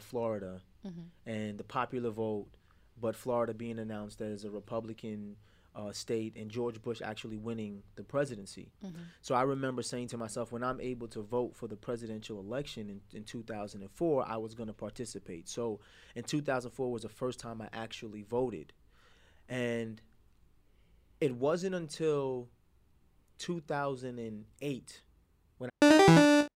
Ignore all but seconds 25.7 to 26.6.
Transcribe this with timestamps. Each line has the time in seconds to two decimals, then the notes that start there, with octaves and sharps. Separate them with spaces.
25.82 D4
25.91 D#4
25.99 G4
26.08 E3
26.17 D4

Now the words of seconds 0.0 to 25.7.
Florida and the popular vote, but Florida being announced as a Republican. Uh, state and George Bush actually winning the presidency. So I remember saying to myself, when I'm able to vote for the presidential election in, in 2004, I was going to participate. So in 2004 was the first time I actually voted. And it wasn't until 2008 when